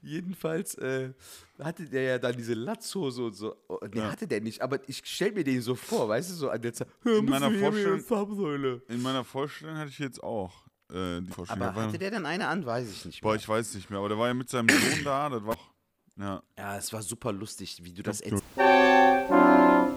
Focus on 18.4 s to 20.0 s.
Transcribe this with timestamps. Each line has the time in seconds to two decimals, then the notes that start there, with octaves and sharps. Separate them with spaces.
18.58 C4 F#4 G4 C#5 G5 A5
19.30 F#3 C4 D4 E4 F4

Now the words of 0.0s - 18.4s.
Jedenfalls äh, hatte der ja dann diese Latzhose und so. Oh, nee, hatte der nicht, aber ich stell mir den so vor, weißt du, so an der Zeit. Hör, In meiner Vorstellung-. In meiner Vorstellung hatte ich jetzt auch äh, die Vorstellung. Aber hatte der dann eine an, weiß ich nicht Boah, mehr. ich weiß nicht mehr, aber der war ja mit seinem Sohn da, das war. Ja. Ja, es war super lustig, wie du das Absolut.